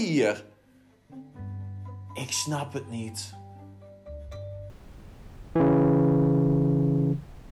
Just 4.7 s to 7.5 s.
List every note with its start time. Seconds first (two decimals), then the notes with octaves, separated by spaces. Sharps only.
5.56 C#3 E3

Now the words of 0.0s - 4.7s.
hier? Ik snap het niet.